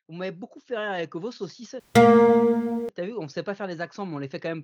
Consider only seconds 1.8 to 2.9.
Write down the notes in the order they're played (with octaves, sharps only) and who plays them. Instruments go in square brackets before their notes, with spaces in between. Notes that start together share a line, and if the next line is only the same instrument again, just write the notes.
[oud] A#3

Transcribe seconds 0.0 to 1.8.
Vous m'avez beaucoup fait rire avec vos saucisses.